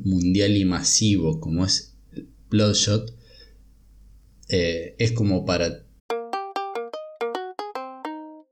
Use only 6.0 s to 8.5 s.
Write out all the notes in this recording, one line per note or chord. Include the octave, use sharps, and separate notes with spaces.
A#3
G4
G4
A#3
D#5
A#3
F#4
G#4
C4
D#4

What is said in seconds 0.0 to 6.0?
mundial y masivo como es Bloodshot eh, es como para